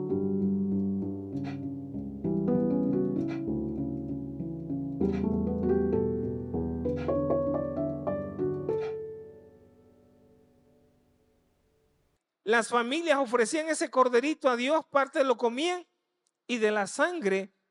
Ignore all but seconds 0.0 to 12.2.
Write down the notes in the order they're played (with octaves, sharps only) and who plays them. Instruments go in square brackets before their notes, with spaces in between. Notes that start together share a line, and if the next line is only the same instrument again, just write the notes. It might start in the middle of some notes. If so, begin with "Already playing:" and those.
Already playing: [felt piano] D3 F#3
G2 G3
G2
G2
G2
C#3
C#3
C#2
E3 G3
B3
E3
C#4
C#3
F#4
C#3 E4
D2
C#3
C#3
E3
C#3
E2 G3
A3
E2
B3
E2 F#4
G4
B2 A4
B2
E2
D3 B4
C#5
D3
C#5
D3
D5
D3 E5
G2 D5
D3 F#4
A4